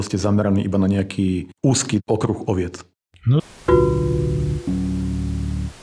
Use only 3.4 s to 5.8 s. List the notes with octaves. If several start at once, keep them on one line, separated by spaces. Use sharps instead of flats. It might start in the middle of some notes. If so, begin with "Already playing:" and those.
D1 B1 D3 F4 F#4 B4
D1 F#3 C#4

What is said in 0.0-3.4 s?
ste zameraní iba na nejaký úzky okruh oviec? No